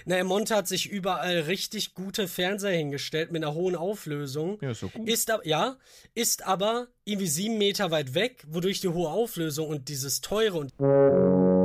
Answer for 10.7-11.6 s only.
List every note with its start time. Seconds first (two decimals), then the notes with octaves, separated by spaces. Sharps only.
10.80 C#3
11.10 F#2